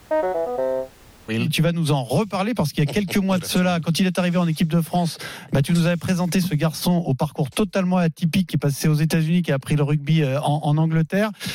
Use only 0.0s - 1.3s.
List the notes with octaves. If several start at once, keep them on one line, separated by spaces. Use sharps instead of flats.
D#4
F#3
E3
B3
C3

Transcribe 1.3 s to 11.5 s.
tu vas nous en reparler parce qu'il y a quelques mois de cela, quand il est arrivé en équipe de France, bah, tu nous avais présenté ce garçon au parcours totalement atypique qui est passé aux États-Unis, qui a appris le rugby euh, en, en Angleterre.